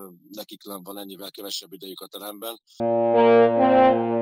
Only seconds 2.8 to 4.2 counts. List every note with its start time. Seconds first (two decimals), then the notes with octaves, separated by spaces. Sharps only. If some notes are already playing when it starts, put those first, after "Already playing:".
Already playing: A#2
3.15 A#3
3.58 C4